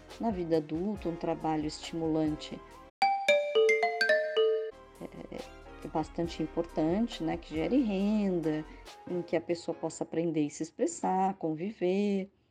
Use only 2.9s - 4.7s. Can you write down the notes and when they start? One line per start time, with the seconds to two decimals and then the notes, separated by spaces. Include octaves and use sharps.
3.02 G5
3.28 D5 D7
3.55 A4
3.69 C7
3.83 F5
4.01 G6
4.09 D#5 A6
4.37 A4